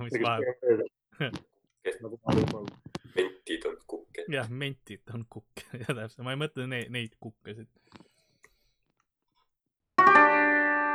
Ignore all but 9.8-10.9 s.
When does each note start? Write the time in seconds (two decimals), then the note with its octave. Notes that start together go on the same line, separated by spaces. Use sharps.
9.98 F#4
10.07 G4
10.15 D4